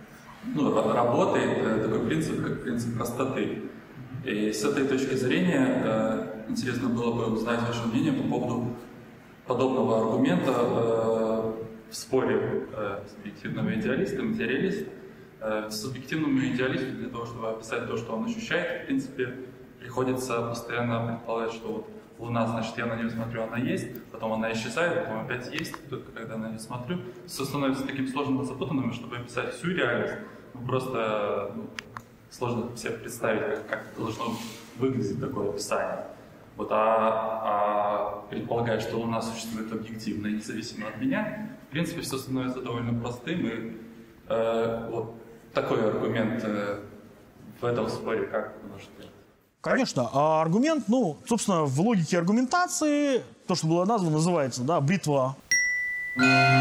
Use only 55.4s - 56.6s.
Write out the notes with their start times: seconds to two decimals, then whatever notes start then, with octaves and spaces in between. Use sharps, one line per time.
55.51 B6
56.19 C3 F5 F6 F#6 C7 D#7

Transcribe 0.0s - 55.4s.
ну, ра- работает такой принцип, как принцип простоты. И с этой точки зрения интересно было бы узнать ваше мнение по поводу подобного аргумента в споре субъективного идеалиста и материалиста. Э, Субъективному идеалисту для того, чтобы описать то, что он ощущает, в принципе, приходится постоянно предполагать, что вот Луна, значит, я на нее смотрю, она есть, потом она исчезает, потом опять есть, только когда на нее смотрю. Все становится таким сложным и запутанным, чтобы описать всю реальность, ну, просто ну, сложно себе представить, как, как должно выглядеть такое описание. Вот, а, а предполагая, что Луна существует объективно и независимо от меня, в принципе, все становится довольно простым. И э, вот такой аргумент э, в этом споре, как вы можете Конечно, а аргумент, ну, собственно, в логике аргументации, то, что было названо, называется, да, бритва